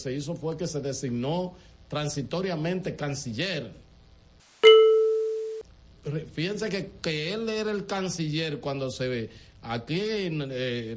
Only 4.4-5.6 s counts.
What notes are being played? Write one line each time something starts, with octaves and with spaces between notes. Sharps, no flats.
A4 C7 F#7